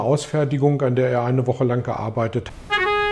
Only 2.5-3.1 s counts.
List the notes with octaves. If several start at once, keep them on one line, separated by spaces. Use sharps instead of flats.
G#4
F#4
G#4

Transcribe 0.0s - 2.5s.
Ausfertigung, an der er eine Woche lang gearbeitet